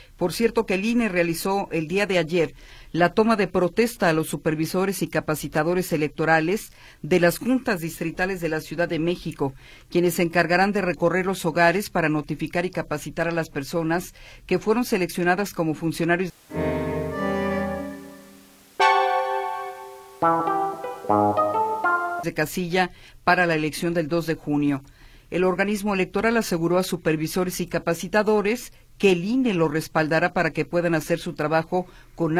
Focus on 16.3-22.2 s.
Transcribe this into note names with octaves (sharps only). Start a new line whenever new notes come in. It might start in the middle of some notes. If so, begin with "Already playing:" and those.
E2 C3 D#3 A3
E2 G3 C#4 B4 D5
G4 C5 F#5 G5 A5 C#6
E3
G4
B4
G#2
D#5
A4
F4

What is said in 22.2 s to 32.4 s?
de casilla para la elección del 2 de junio. El organismo electoral aseguró a supervisores y capacitadores que el INE lo respaldará para que puedan hacer su trabajo con